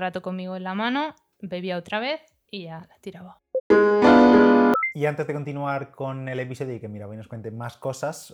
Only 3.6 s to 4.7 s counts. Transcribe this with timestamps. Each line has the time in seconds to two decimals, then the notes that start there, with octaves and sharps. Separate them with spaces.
3.70 G#3
4.02 B3 D4 F4
4.33 G#3